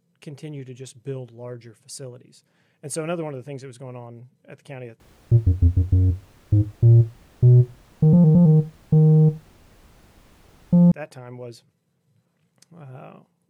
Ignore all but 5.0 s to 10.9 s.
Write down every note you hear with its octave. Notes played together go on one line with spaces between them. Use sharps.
A#2
F#2
F2
F#2
F#2
G#2
A#2
B2
D#3
F3
D#3
F3
D#3
D#3
F3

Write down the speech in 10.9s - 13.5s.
that time was uh,